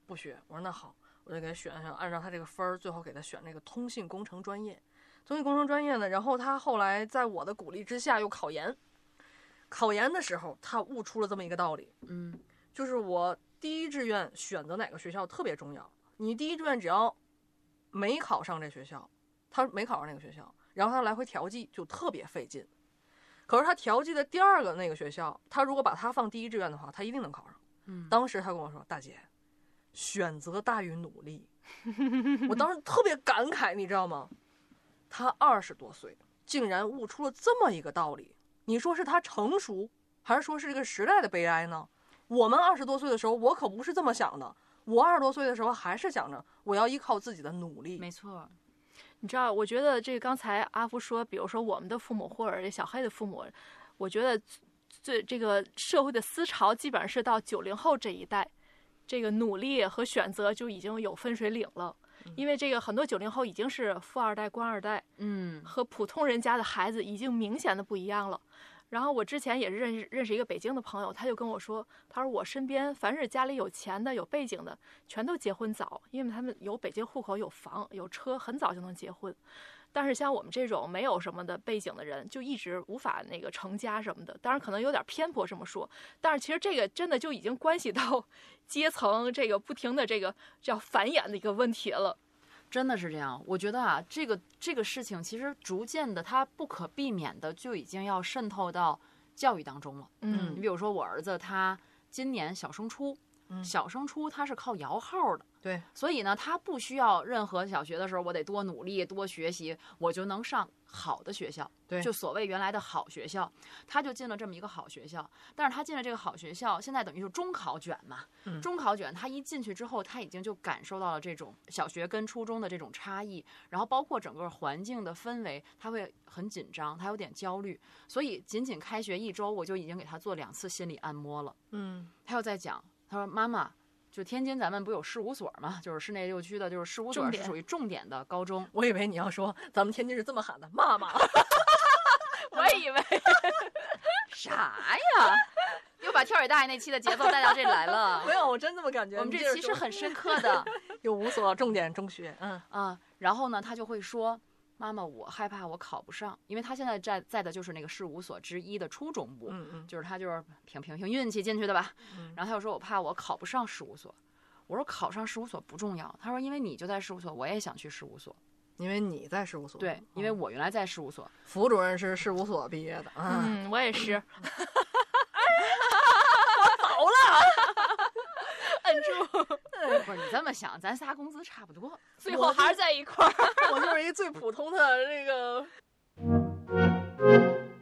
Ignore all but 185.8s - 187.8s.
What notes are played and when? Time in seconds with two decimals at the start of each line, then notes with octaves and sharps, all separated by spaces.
186.19 F#2 D#3 A#3
186.69 F#2 F3 A#3 F#4 A#4
187.20 C3 F#3 A#3 G#4 C5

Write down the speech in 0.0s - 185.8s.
不学。我说那好，我就给他选选，按照他这个分儿，最后给他选那个通信工程专业。通信工程专业呢，然后他后来在我的鼓励之下又考研。考研的时候，他悟出了这么一个道理，嗯，就是我第一志愿选择哪个学校特别重要。你第一志愿只要没考上这学校，他没考上那个学校，然然后他来回调剂就特别费劲。可是他调剂的第二个那个学校，他如果把他放第一志愿的话，他一定能考上。嗯当时他跟我说：“大姐，选择大于努力。”我当时 特别感慨，你知道吗？他二十多岁，竟然悟出了这么一个道理。你说是他成熟，还是说是这个时代的悲哀呢？我们二十多岁的时候，我可不是这么想的。我二十多岁的时候，还是想着我要依靠自己的努力。没错，你知道，我觉得这个刚才阿福说，比如说我们的父母或者这小黑的父母，我觉得最这个社会的思潮基本上是到九零后这一代，这个努力和选择就已经有分水岭了。因为这个很多九零后已经是富二代、官二代，嗯和普通人家的孩子已经明显的不一样了。然后我之前也是认识认识一个北京的朋友，他就跟我说，他说我身边凡是家里有钱的、有背景的，全都结婚早，因为他们有北京户口、有房、有车，很早就能结婚。但是像我们这种没有什么的背景的人，就一直无法那个成家什么的。当然可能有点偏颇这么说，但是其实这个真的就已经关系到阶层这个不停的这个叫繁衍的一个问题了。真的是这样。我觉得啊，这个这个事情其实逐渐的，它不可避免的就已经要渗透到教育当中了。嗯你比如说我儿子，他今年小升初，嗯小升初他是靠摇号的。对，所以呢，他不需要任何小学的时候，我得多努力、多学习，我就能上好的学校。对就所谓原来的好学校，他就进了这么一个好学校。但是他进了这个好学校，现在等于是中考卷嘛。嗯中考卷，他一进去之后，他已经就感受到了这种小学跟初中的这种差异，然后包括整个环境的氛围，他会很紧张，他有点焦虑。所以仅仅开学一周，我就已经给他做两次心理按摩了。嗯，他又在讲，他说：“妈妈，就天津咱们不有事务所嘛，就是市内六区的，就是事务所是属于重点的高中。我以为你要说咱们天津是这么喊的，妈妈。我也以为啥呀？又把跳水大爷那期的节奏带到这里来了 没。有，我真这么感觉。我们这期是很深刻的有五所重点中学，嗯啊。然后呢，他就会说：“妈妈，我害怕我考不上，因为他现在在在的就是那个事务所之一的初中部。嗯嗯，就是他就是凭凭凭运气进去的吧。嗯然后他又说我怕我考不上事务所，我说考上事务所不重要。他说因为你就在事务所，我也想去事务所。因为你在事务所，对，因为我原来在事务所。副主任是事务所毕业的啊。嗯，我也是。好了，摁住，不是你这么想，咱仨工资差不多。最后还是在一块儿。我就是一最普通的这个